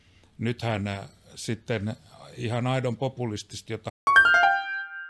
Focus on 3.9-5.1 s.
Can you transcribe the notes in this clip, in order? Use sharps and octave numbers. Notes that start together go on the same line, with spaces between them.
C#6
G6
F6
F5
G5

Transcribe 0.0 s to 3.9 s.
nythän sitten ihan aidon populististi, jota